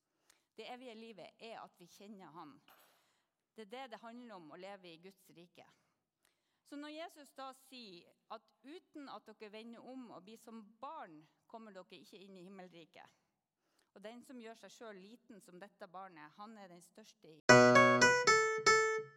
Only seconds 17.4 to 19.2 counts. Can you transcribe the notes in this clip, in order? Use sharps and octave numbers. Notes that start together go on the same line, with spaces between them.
B2 B4
C#5
B4
A4
A4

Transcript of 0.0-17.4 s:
Det evige livet er at vi kjenner Han. Det er det det handler om å leve i Guds rike. Så når Jesus da sier at uten at dere vender om og blir som barn, kommer dere ikke inn i himmelriket. Og den som gjør seg sjøl liten som dette barnet, han er den største i